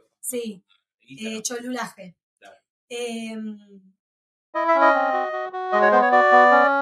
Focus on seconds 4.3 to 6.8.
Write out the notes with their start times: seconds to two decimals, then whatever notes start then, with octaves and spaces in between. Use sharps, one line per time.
4.55 E4 D#5
4.68 E5
4.75 C#4
4.81 D#5
4.94 C4
5.13 F#4
5.33 F#4
5.53 F#4
5.72 G#3 D#5
5.82 C#5
5.92 B3 C5
6.02 C#5
6.12 F#4 D5
6.32 B3
6.51 C#4